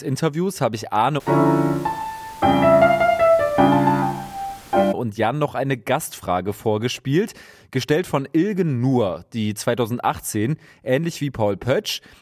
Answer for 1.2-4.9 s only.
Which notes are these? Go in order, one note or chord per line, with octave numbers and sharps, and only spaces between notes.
D3 F3 C#4 E4 A#5
A#5
A5
F2 C#3 G3 G5
E5
F5
F5
E5
D5
C#3 G3 D4 F4 G5
A5
A5
G5
G3 D4 F4 G5